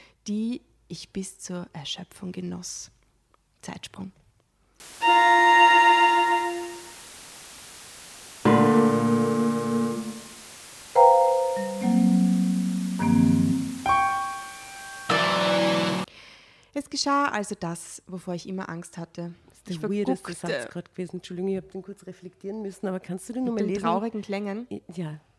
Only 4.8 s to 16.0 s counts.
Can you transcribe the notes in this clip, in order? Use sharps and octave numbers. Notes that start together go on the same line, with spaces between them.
F4 A#5
A#2 D3 A3 A#3 B4
B4 C5 F5 G5 A#5
G3
F#3 A#3 C4
G2 D#3 F3 A#3 C4
G5 C#6
E3 F#3 E4 D5 C6 E6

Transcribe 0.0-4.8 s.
die ich bis zur Erschöpfung genoss. Zeitsprung.